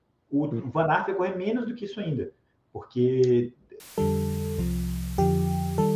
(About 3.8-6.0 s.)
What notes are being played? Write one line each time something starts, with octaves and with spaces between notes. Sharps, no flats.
F2 D3 G3 A4
C2 C3 F3
F2 D3 F3 G4
D#3 G3 A4